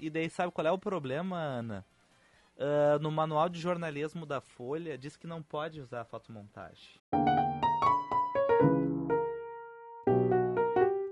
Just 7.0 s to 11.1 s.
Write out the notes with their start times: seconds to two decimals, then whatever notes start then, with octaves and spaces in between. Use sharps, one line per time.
7.12 E2 D3 A#3 G5
7.27 F#5
7.37 G5
7.63 A#5
7.82 C#6
7.86 B5
8.12 B5
8.35 C#5
8.49 A#4
8.60 C#2 C#3 E3 B4
9.10 A#4
10.07 B1 B2 F#3 G4
10.31 F#4
10.57 A#4
10.76 F#4
10.81 G4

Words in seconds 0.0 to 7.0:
E daí, sabe qual é o problema, Ana? Uh, no manual de jornalismo da Folha, diz que não pode usar fotomontagem.